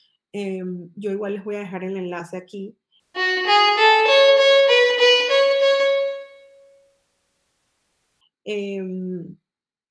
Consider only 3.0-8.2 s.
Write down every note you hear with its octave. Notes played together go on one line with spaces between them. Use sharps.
F#4
G#4
A4
C#5
C#5
B4
B4
C#5
C#5